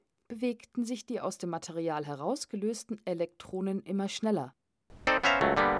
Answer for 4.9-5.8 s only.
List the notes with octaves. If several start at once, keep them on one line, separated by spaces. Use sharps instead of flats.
C4 D#4 A4 C5 D5
B3 C#4 C5 E5 F5 A#5
C#2 F#3 A3
D3 G3 A#3 B3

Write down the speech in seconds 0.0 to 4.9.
bewegten sich die aus dem Material herausgelösten Elektronen immer schneller.